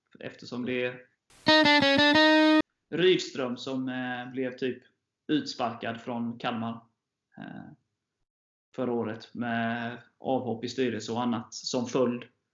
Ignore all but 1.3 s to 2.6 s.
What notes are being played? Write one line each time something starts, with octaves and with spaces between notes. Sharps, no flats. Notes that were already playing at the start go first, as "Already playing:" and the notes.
D#4
D4
C#4
D4
D#4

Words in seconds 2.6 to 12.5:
Rydström som eh, blev typ utsparkad från Kalmar eh, förra året. Med avhopp i styrelse och annat som följd.